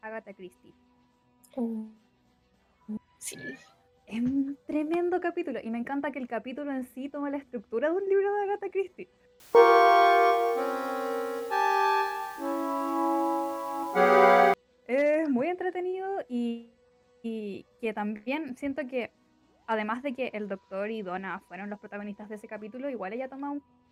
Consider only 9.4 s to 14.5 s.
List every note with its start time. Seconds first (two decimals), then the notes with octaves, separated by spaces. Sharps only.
9.55 F4 G4 A#4 C#6
10.56 C4 C#4
11.51 G4 G#5 A5
12.39 C#4 E4
13.95 F#3 B3 G4 G#4 F5 F#5